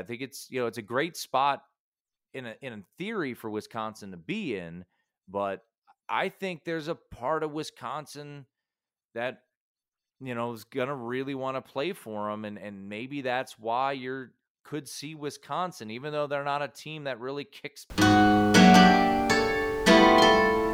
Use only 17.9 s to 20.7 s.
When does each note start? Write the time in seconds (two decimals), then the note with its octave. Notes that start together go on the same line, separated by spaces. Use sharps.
17.98 G#2 F#4
18.54 F#3 A#3 D4 F#4 C#5 E5
18.74 D4 G4
19.30 A4 C#5
19.86 G3 A3 B3 E4 F4
20.18 A4 C6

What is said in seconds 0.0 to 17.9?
I think it's you know it's a great spot in a, in theory for Wisconsin to be in, but I think there's a part of Wisconsin that you know, is going to really want to play for them. And, and maybe that's why you're could see Wisconsin, even though they're not a team that really kicks